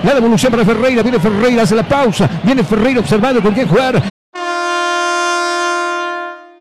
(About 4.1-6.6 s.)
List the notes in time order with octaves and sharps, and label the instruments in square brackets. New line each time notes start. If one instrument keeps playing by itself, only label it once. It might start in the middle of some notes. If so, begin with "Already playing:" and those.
[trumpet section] D#4 F4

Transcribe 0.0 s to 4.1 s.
La devolución para Ferreira. Viene Ferreira. Hace la pausa. Viene Ferreira observando con quién jugar.